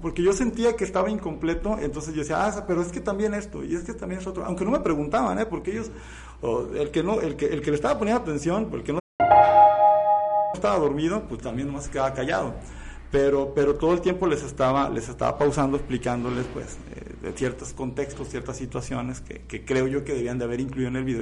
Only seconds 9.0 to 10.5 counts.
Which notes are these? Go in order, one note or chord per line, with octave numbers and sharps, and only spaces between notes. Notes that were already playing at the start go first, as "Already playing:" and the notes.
F5
D#5 G#5